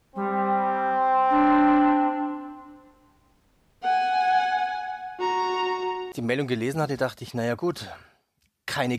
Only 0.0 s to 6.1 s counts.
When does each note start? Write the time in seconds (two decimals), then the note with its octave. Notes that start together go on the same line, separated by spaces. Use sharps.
0.15 G3 C4
1.30 D4
3.82 F#5 G#5
5.19 F#4 A#5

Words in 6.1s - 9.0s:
die Meldung gelesen hatte, dachte ich, naja gut, keine